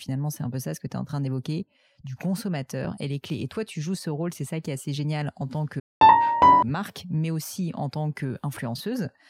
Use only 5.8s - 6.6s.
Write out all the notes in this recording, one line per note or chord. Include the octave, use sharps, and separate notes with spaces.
A5
A#5
B5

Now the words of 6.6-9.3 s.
marque, mais aussi en tant qu'influenceuse,